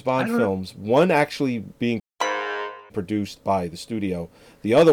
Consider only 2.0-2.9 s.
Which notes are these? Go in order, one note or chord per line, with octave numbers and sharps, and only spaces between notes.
G#2 A#3 B5